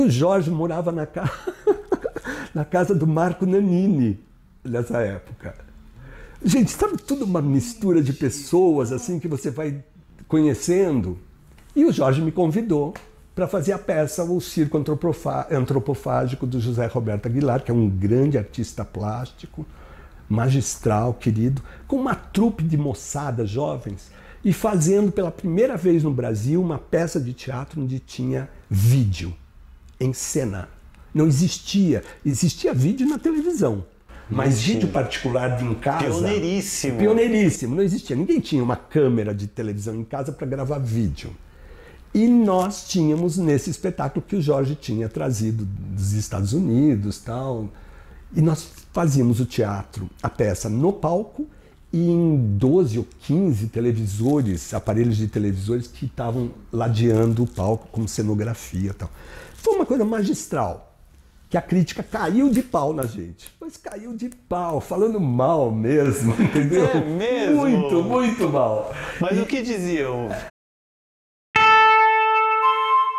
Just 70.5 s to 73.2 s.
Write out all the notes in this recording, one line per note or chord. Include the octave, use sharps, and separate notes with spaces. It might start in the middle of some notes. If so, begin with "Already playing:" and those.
A4
C6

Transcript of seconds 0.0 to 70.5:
o Jorge morava na, ca... na casa do Marco Nanini nessa época. Gente, sabe tudo uma mistura de pessoas assim que você vai conhecendo? E o Jorge me convidou para fazer a peça O Circo Antropofágico do José Roberto Aguilar, que é um grande artista plástico, magistral, querido, com uma trupe de moçadas jovens e fazendo pela primeira vez no Brasil uma peça de teatro onde tinha vídeo em cena. Não existia. Existia vídeo na televisão. Mas vídeo particular de em casa. Pioneiríssimo. Pioneiríssimo. Não existia. Ninguém tinha uma câmera de televisão em casa para gravar vídeo. E nós tínhamos nesse espetáculo que o Jorge tinha trazido dos Estados Unidos tal. E nós fazíamos o teatro, a peça no palco e em 12 ou 15 televisores, aparelhos de televisores que estavam ladeando o palco como cenografia tal. Foi uma coisa magistral que a crítica caiu de pau na gente. Mas caiu de pau, falando mal mesmo, entendeu? É mesmo? Muito, muito mal. Mas o que diziam?